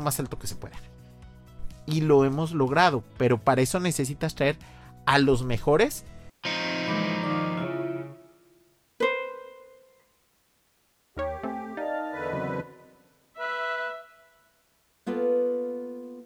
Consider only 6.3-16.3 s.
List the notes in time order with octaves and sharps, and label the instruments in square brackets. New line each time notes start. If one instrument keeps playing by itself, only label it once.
[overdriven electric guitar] F3 D#4 [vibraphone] C4
[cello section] A#2 E3 G#3 [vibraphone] B5 D6
[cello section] D#3 F5 [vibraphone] D5 D6
[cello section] C#3 [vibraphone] E4 F4 E5
[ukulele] B4 C5
[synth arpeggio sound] D#2 A#4 C#5 [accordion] G4 [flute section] G5
[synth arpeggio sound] A3 C4 [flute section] G5 G#5
[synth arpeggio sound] D#4 [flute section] A#4 D5 D#5 [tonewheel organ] F5 A5
[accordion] E2 D3 B4
[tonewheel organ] C#3 F#3 C4
[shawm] B4 [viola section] E5
[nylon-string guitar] A#3 B3 F4 A4 B4